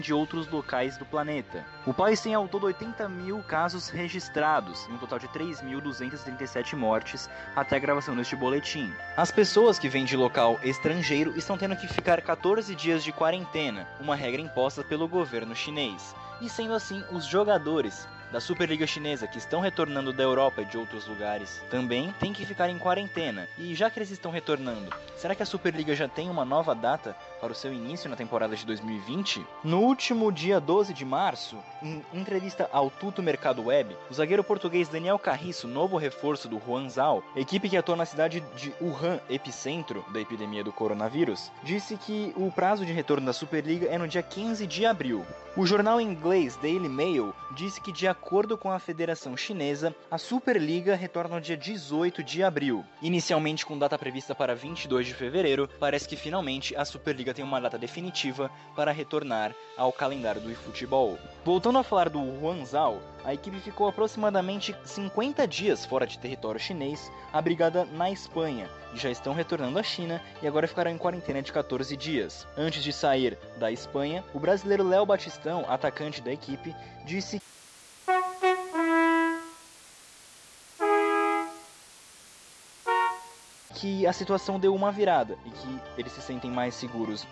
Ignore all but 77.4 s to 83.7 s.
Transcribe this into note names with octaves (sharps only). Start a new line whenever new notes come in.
F#4
F#4
E4
E4 G#4
F#4 A#4